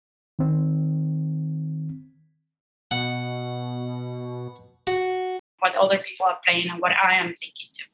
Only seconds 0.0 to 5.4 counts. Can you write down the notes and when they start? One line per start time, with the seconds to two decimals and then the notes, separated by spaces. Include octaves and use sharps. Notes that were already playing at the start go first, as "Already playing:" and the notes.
0.39 D#3 C4
2.91 B2 F#5
4.87 F#4